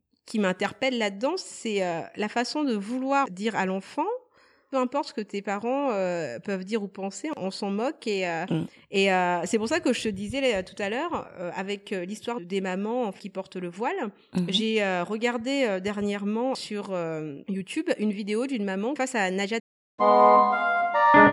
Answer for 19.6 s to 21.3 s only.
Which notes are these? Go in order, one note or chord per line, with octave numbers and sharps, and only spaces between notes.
G#3 B3 C6
F5
D5 A#5
G#3 D4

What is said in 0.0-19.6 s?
qui m'interpelle là-dedans. C'est euh, la façon de vouloir dire à l'enfant. Peu importe ce que tes parents euh, peuvent dire ou penser, on s'en moque et euh, Mm. et euh, c'est pour ça que je te disais là, tout à l'heure euh, avec euh, l'histoire des mamans qui portent le voile. Mhm. J'ai euh, regardé euh, dernièrement sur euh, YouTube une vidéo d'une maman face à Najat